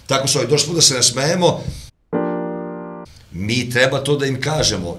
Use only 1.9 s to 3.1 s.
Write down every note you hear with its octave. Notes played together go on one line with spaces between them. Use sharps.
F3 A#3 D4 G4